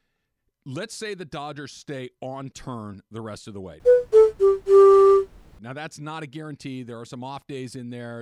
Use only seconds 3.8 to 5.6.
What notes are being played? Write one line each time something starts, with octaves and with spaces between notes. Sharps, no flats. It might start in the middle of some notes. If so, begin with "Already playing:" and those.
B4
A4
G4
G4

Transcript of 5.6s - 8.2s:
Now, that's not a guarantee. There are some off days in there.